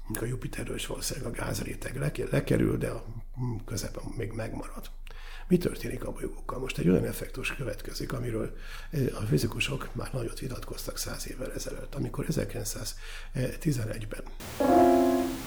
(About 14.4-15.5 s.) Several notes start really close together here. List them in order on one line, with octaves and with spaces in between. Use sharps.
C#4 C4 F4 E4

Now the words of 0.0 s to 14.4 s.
A Jupiterről is valószínűleg a gázréteg lekerül, de a közepen még megmarad. Mi történik a bolygókkal? Most egy olyan effektus következik, amiről eh, a fizikusok már nagyot vitatkoztak száz évvel ezelőtt, amikor 1911-ben